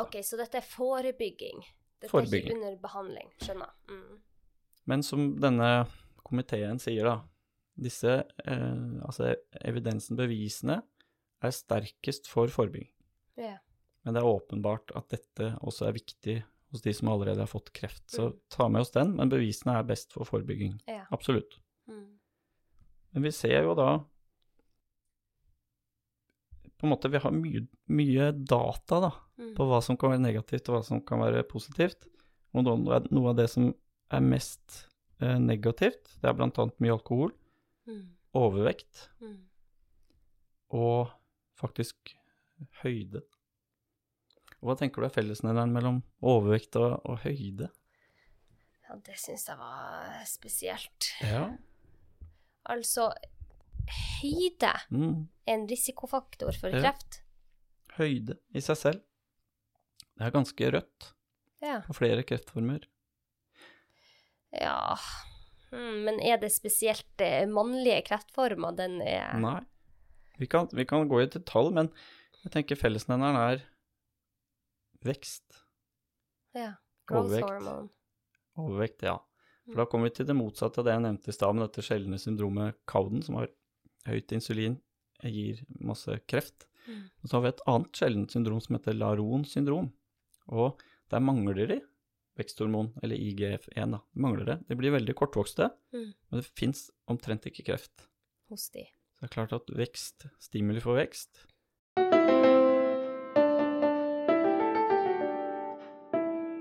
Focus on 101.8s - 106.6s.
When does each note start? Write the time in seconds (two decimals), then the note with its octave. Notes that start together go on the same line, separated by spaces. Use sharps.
101.97 F#4
102.12 E4
102.28 C4
102.43 C4
103.36 D4
103.59 D4
103.82 D4
104.28 E4
104.44 G4
104.60 A4
104.75 A4
104.90 G4
105.06 F#4
105.21 D4
106.13 E4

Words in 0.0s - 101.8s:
Da. Ok, så dette er forebygging? Dette Forebygging. er ikke under behandling? Skjønner. Mm. Men som denne komiteen sier, da, disse eh, altså evidensen, bevisene, er sterkest for forebygging. Yeah. Men det er åpenbart at dette også er viktig hos de som allerede har fått kreft. Så Mm. ta med oss den, men bevisene er best for forebygging. Ja. Absolutt. Mm. Men vi ser jo da På en måte, vi har mye, mye data da, Mm. på hva som kan være negativt, og hva som kan være positivt. Og noe, av det som er mest eh, negativt, det er annet mye alkohol, Mm. overvekt og faktisk høyde. Hva tenker du er fellesnevneren mellom overvekt og, og høyde? Ja, det syns jeg var spesielt. Ja. Altså, høyde Mm. er en risikofaktor for Ja. kreft. Høyde i seg selv. Det er ganske rødt Ja. på flere kreftformer. ja. Mm, men er det spesielt eh, mannlige kreftformer den er Nei. Vi kan, vi kan gå i detalj, men jeg tenker fellesnevneren er vekst. Ja. Growth Overvekt. hormone. Overvekt, ja. For da kommer vi til det motsatte av det jeg nevnte i stad, med dette sjeldne syndromet Cowden, som har høyt insulin, gir masse kreft. Mm. Og så har vi et annet sjeldent syndrom som heter Laron syndrom. Og der mangler de veksthormon, eller IGF-1, da. De mangler det. De blir veldig kortvokste, Mm. men det fins omtrent ikke kreft. Hos de. Så det er klart at vekst, stimuli for vekst,